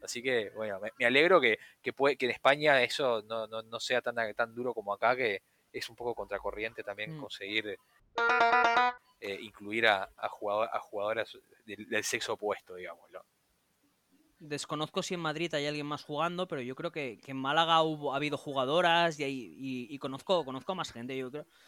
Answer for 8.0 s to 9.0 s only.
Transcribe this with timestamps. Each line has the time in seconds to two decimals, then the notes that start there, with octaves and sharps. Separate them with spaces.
8.17 A#3 A#4
8.29 B3
8.40 A#3
8.52 B3
8.64 A#3
8.77 B3